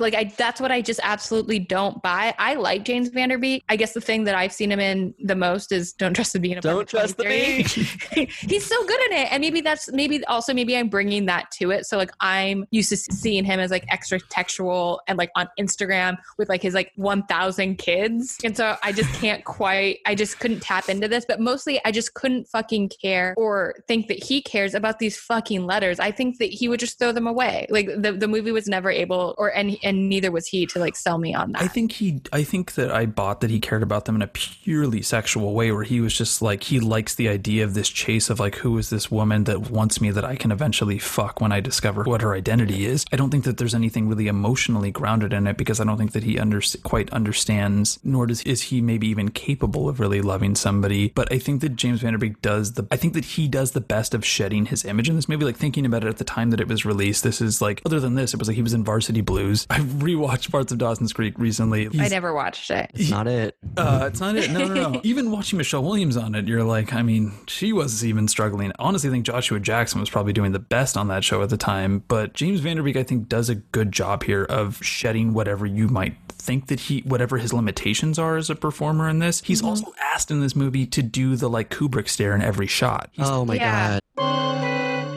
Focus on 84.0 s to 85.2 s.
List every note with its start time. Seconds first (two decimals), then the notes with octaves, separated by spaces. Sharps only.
84.17 D3 C4 C5 C#5 C6 F#6
84.61 B4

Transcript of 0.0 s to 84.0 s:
Like I that's what I just absolutely don't buy. I like James Van Der Beek. I guess the thing that I've seen him in the most is Don't Trust the Bee. in Don't trust the 23. He's so good in it. And maybe that's maybe also maybe I'm bringing that to it. So like I'm used to seeing him as like extra textual and like on Instagram with like his like 1000 kids. And so I just can't quite I just couldn't tap into this, but mostly I just couldn't fucking care or think that he cares about these fucking letters. I think that he would just throw them away. Like the, the movie was never able or and and neither was he to like sell me on that. I think he, I think that I bought that he cared about them in a purely sexual way, where he was just like he likes the idea of this chase of like who is this woman that wants me that I can eventually fuck when I discover what her identity is. I don't think that there's anything really emotionally grounded in it because I don't think that he under, quite understands, nor does is he maybe even capable of really loving somebody. But I think that James Van Der Beek does the, I think that he does the best of shedding his image in this movie. Like thinking about it at the time that it was released, this is like other than this, it was like he was in Varsity Blues. I rewatched parts of Dawson's Creek recently. I never watched it. It's not it. uh, it's not it. No, no, no. even watching Michelle Williams on it, you're like, I mean, she was even struggling. Honestly, I think Joshua Jackson was probably doing the best on that show at the time. But James Van Der Beek, I think, does a good job here of shedding whatever you might think that he, whatever his limitations are as a performer in this. He's mm-hmm. also asked in this movie to do the like Kubrick stare in every shot. He's Oh my Yeah.